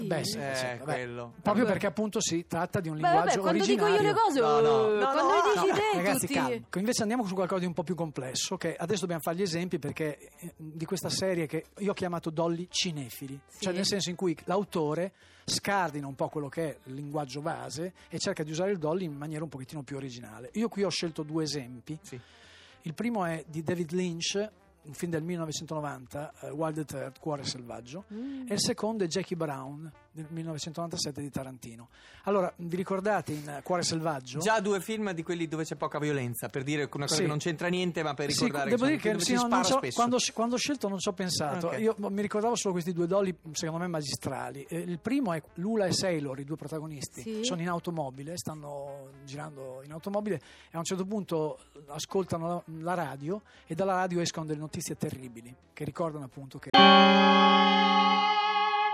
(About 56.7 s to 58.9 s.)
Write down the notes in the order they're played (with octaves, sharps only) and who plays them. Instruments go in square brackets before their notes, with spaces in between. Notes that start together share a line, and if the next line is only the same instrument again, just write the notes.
[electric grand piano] G3 C#4 [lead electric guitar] G#4 [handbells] G5 [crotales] C#6 F#7 G7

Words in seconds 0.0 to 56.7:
Beh, sì, Eh, sì, vabbè. quello. Proprio perché appunto si tratta di un Beh, vabbè, linguaggio quando dico originario. io le cose, No, no. eh, No, quando no, le no, dici te, Ragazzi, tutti... calma. Invece andiamo su qualcosa di un po' più complesso, che adesso dobbiamo fare gli esempi perché eh, di questa serie che io ho chiamato Dolly cinefili, Sì. cioè nel senso in cui l'autore scardina un po' quello che è il linguaggio base e cerca di usare il Dolly in maniera un pochettino più originale. Io qui ho scelto due esempi. Sì. Il primo è di David Lynch, un film del 1990, eh, Wild at Heart, Cuore selvaggio, Mm. e il secondo è Jackie Brown del 1997 di Tarantino. Allora, vi ricordate in Cuore selvaggio? Già due film di quelli dove c'è poca violenza, per dire una cosa Sì. che non c'entra niente, ma per Sì, ricordare devo che dire sono che sì, no, non si spara so- spesso. quando, quando ho scelto non ci ho pensato. Ok. Io mi ricordavo solo questi due dolly, secondo me magistrali. Eh, Il primo è Lula e Sailor, i due protagonisti. Sì. Sono in automobile, stanno girando in automobile e a un certo punto ascoltano la, la radio e dalla radio escono delle notizie terribili che ricordano appunto che